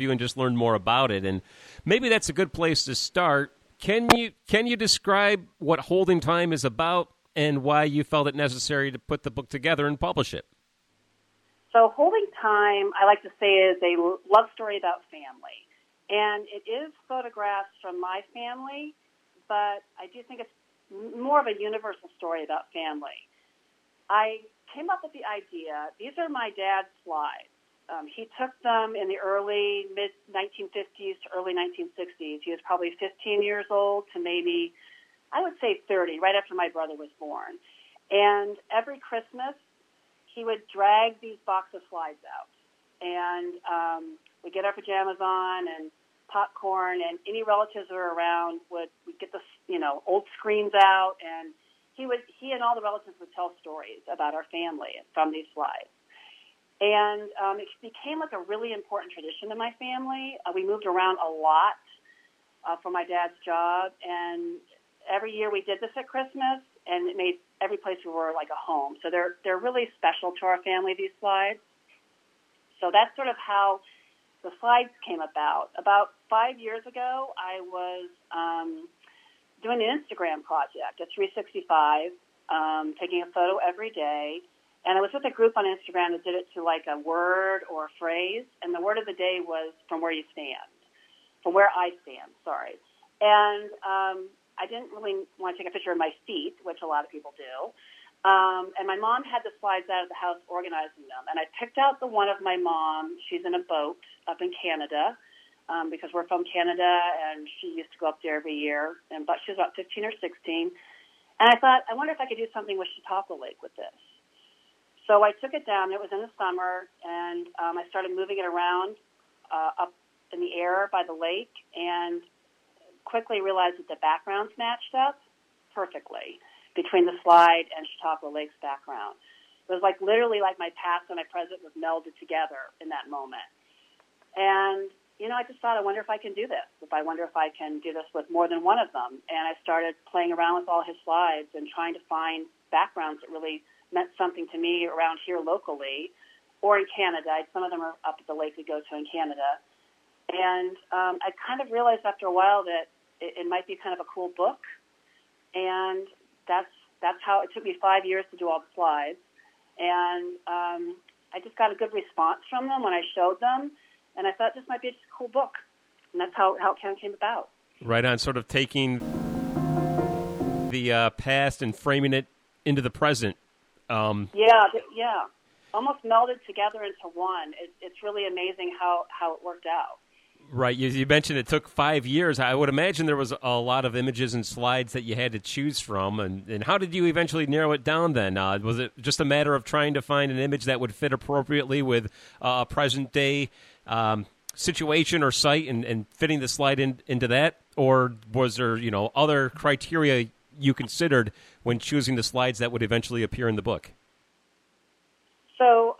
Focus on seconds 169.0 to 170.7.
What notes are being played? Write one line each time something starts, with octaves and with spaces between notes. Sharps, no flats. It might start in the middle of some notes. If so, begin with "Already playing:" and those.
Already playing: F2 D#3 A#3 C4 D#4
F2 C4
C4
D#3 C4 F4
C4 F4
F2 F4 A#4
C3 D#3 C4 F4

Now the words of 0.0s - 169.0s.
you and just learn more about it, and maybe that's a good place to start. Can you can you describe what Holding Time is about and why you felt it necessary to put the book together and publish it? So, Holding Time, I like to say, is a love story about family. And it is photographs from my family, but I do think it's more of a universal story about family. I came up with the idea, these are my dad's slides. Um, he took them in the early mid 1950s to early 1960s. He was probably 15 years old to maybe, I would say 30, right after my brother was born. And every Christmas, he would drag these box of slides out, and um, we'd get our pajamas on and popcorn, and any relatives who were around would would get the you know old screens out, and he would he and all the relatives would tell stories about our family from these slides. And um, it became like a really important tradition in my family. Uh, we moved around a lot uh, for my dad's job, and every year we did this at Christmas, and it made every place we were like a home. So they're they're really special to our family. These slides. So that's sort of how the slides came about. About five years ago, I was um, doing an Instagram project at 365, um, taking a photo every day. And I was with a group on Instagram that did it to like a word or a phrase. And the word of the day was from where you stand, from where I stand, sorry. And um, I didn't really want to take a picture of my feet, which a lot of people do. Um, and my mom had the slides out of the house organizing them. And I picked out the one of my mom. She's in a boat up in Canada um, because we're from Canada, and she used to go up there every year. And but she was about 15 or 16. And I thought, I wonder if I could do something with Chautauqua Lake with this. So I took it down. It was in the summer, and um, I started moving it around uh, up in the air by the lake. And quickly realized that the backgrounds matched up perfectly between the slide and Chautauqua Lake's background. It was like literally like my past and my present was melded together in that moment. And, you know, I just thought, I wonder if I can do this. If I wonder if I can do this with more than one of them. And I started playing around with all his slides and trying to find backgrounds that really meant something to me around here locally or in Canada. Some of them are up at the lake we go to in Canada. And um, I kind of realized after a while that it, it might be kind of a cool book, and that's that's how it took me five years to do all the slides, and um, I just got a good response from them when I showed them, and I thought this might be a cool book, and that's how how it kind of came about. Right on, sort of taking